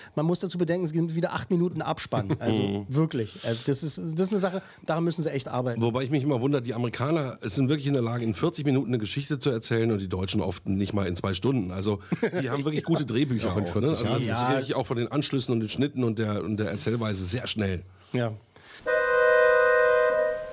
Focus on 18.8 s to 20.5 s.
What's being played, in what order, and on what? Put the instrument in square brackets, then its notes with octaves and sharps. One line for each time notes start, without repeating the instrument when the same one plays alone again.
[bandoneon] B4 C5 D#5